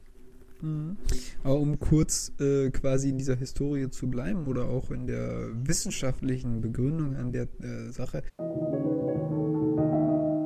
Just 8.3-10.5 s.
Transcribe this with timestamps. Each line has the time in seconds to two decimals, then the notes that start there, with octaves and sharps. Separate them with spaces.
8.39 E3 D#5
8.50 D#5
8.54 D#2
8.62 D#5
8.70 C#3 C#5
8.84 D#3 B4
9.00 D#2
9.08 C#5
9.15 D#2
9.30 D#3 A4
9.46 D#3
9.54 A4
9.62 D#2
9.77 D#2 D#5
9.92 D#3 E5
10.07 D#3 D#5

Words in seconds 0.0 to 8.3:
Mhm. Aber um kurz äh, quasi in dieser Historie zu bleiben oder auch in der wissenschaftlichen Begründung an der äh, Sache,